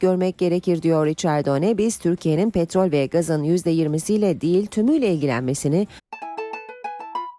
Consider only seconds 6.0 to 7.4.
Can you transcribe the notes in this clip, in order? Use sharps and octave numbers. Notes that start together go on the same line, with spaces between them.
A5
E4 G#5
A4 A5
B4 A5
B4
B4 G#5
E4 A5
F4 B5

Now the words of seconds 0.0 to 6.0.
görmek gerekir diyor Richard Donne. Biz Türkiye'nin petrol ve gazın %20'siyle değil tümüyle ilgilenmesini